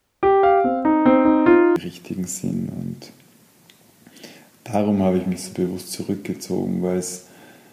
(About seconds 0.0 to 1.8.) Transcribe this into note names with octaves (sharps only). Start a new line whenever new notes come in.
G4
F5
C4
D#4
C4
D#4
F4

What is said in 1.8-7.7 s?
richtigen sind. Und darum habe ich mich so bewusst zurückgezogen, weil es